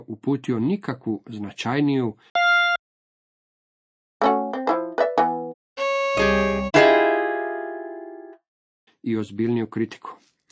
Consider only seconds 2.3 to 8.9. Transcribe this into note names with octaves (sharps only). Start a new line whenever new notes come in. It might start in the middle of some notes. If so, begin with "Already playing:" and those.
F5
A3 C#4 F#4
C4
F3 E4 C5
B4 D5 E5
E3 B3
C#5
C2 G4 G#4 D#5
E4 F4 G4 G#4 C5 D#5